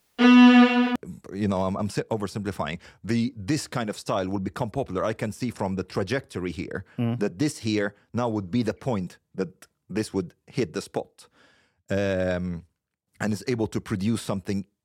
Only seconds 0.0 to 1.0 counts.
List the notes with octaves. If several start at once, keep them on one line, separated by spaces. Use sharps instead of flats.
B3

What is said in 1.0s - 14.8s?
you know i'm, I'm oversimplifying. The this kind of style will become popular. I can see from the trajectory here that this here now would be the point that this would hit the spot. Um, and is able to produce something